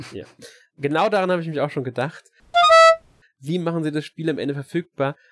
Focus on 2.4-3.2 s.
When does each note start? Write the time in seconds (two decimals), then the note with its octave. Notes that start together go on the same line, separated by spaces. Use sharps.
2.56 F5
2.63 D#6
2.70 E5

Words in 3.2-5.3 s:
Wie machen sie das Spiel am Ende verfügbar?